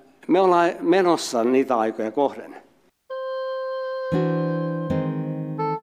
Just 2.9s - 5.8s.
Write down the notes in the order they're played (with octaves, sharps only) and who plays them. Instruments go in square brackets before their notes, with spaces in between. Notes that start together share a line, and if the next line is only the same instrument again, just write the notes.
[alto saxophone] C5
[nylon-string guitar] E3 D4 F#4
D#3 G#3 C4
[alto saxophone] A4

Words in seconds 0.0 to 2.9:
me ollaan menossa niitä aikoja kohden,